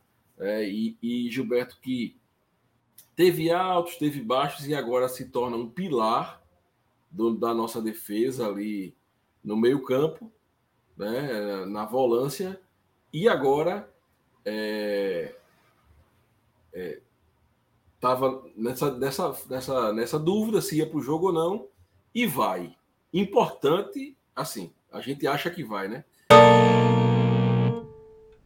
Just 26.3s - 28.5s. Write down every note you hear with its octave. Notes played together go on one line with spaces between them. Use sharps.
B1 A#3 A4 D5 D#6